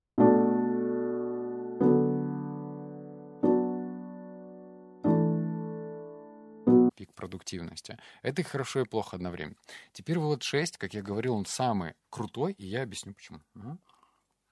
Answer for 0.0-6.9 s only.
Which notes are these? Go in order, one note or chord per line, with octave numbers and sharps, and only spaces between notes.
B2 A3 D4
D3 F#3 B3
F#3 B3 D4 F#4
E3 A3 D4
B2 F#3 B3